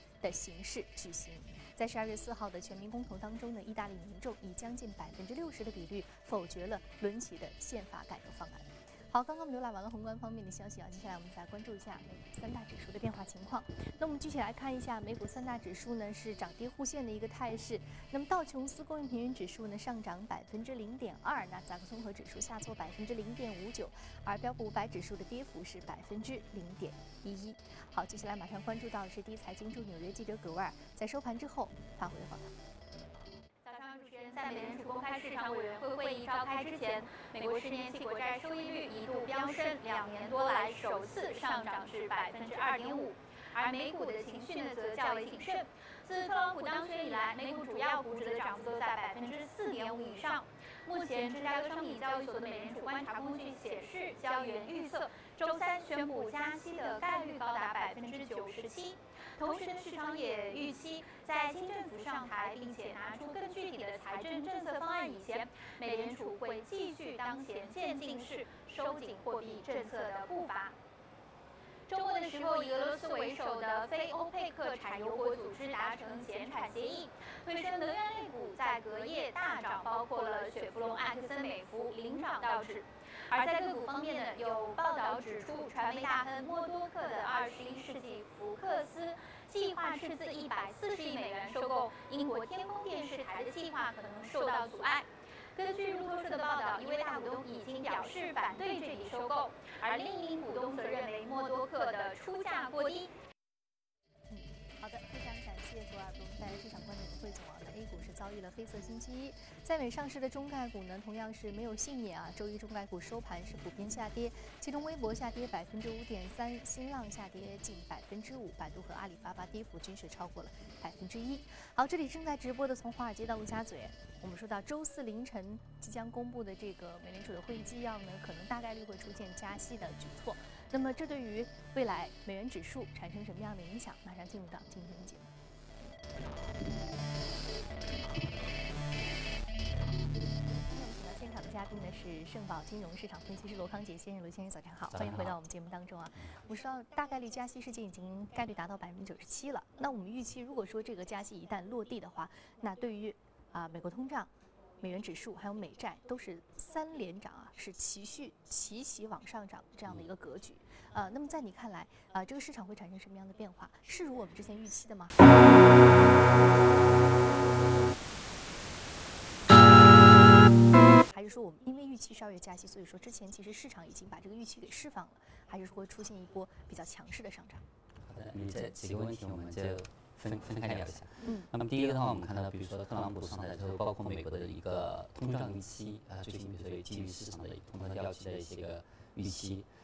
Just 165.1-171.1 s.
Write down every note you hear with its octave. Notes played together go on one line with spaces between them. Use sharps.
F#2 B2
G2 A#2 G3 G#4 E6 F6
B3 E4 C5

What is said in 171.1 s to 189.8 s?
还是说我们因为预期十二月加息，所以说之前其实市场已经把这个预期给释放了？还是说会出现一波比较强势的上涨？好的，你这几个问题我们就分分开聊一下。嗯那么第一个的话，我们看到，比如说特朗普上台之后，包括美国的一个通胀预期，啊，最近比如说有基于市场的通胀预期的一些个预期，